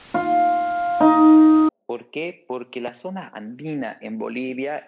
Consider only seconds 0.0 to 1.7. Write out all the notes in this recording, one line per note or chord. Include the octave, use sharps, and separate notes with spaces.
F4
D#4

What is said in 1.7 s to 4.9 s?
¿Por qué? Porque la zona andina en Bolivia